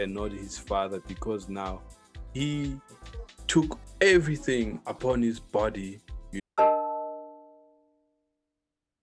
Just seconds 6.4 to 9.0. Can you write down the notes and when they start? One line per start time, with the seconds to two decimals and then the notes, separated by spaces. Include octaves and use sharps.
6.58 D4 A#4 D#5 A5 E6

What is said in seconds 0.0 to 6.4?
and not his father because now he took everything upon his body, you